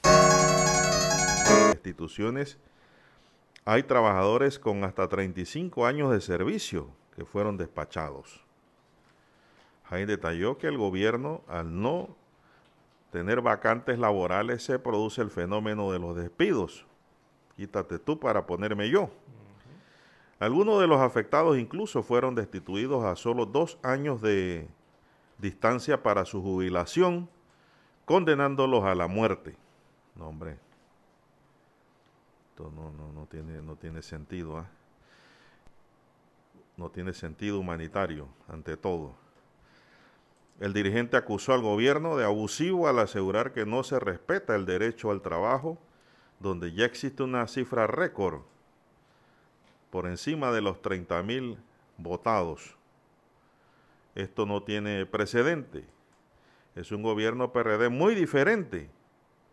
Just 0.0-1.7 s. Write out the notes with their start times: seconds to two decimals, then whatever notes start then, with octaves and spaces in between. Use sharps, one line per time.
0.04 D#3 F#3 C#4 D#5
0.13 E5
0.22 F#5
0.30 G#5
0.39 F#5
0.48 E5
0.58 F#5
0.66 G#5
0.74 F#5
0.84 E5
0.92 D#5
1.01 E5
1.10 G#5
1.18 F#5
1.28 G#5
1.37 F#5
1.45 A2 G#3 C#4 G#5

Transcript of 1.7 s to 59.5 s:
destituciones hay trabajadores con hasta 35 años de servicio que fueron despachados. Jain detalló que el gobierno, al no tener vacantes laborales, se produce el fenómeno de los despidos. Quítate tú para ponerme yo. Algunos de los afectados incluso fueron destituidos a solo dos años de distancia para su jubilación, condenándolos a la muerte. No, hombre. Esto no, no, no, tiene, no tiene sentido. ¿ah? No tiene sentido humanitario, ante todo. El dirigente acusó al gobierno de abusivo al asegurar que no se respeta el derecho al trabajo, donde ya existe una cifra récord por encima de los 30 mil votados. Esto no tiene precedente. Es un gobierno PRD muy diferente,